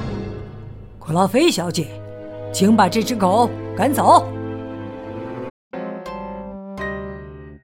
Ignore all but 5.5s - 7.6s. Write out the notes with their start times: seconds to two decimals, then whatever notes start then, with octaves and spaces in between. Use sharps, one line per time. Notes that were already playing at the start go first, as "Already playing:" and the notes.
5.73 F3 F#3 G#3 C4
6.06 G#1 G3 C5 A5
6.77 D2 C3 D#5 C6 A#6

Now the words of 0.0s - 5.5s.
克拉菲小姐，请把这只狗赶走。